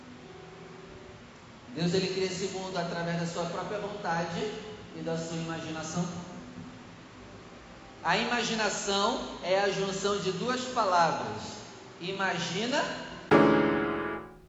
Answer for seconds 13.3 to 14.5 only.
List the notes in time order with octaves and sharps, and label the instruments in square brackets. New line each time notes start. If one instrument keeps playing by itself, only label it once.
[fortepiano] D2 A#2 D3 E3 G#3 C#4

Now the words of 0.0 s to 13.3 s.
Deus ele cria esse mundo através da sua própria vontade e da sua imaginação. A imaginação é a junção de duas palavras: imagina